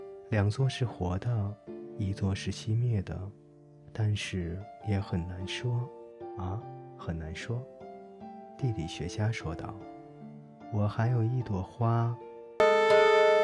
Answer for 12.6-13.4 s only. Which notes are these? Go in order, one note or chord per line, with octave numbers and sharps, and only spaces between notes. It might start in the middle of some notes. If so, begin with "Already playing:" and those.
Already playing: G#3 A4
G#3